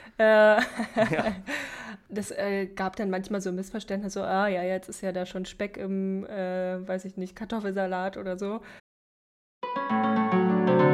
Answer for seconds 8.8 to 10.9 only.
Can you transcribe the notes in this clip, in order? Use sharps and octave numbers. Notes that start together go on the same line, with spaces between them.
B4
C#4
A2
C#4
A3
F#3
D4
C3
D3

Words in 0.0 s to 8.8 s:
Äh, Das äh, gab dann manchmal so Missverständnisse, so, ah ja, jetzt ist ja da schon Speck im, äh, weiß ich nicht, Kartoffelsalat oder so.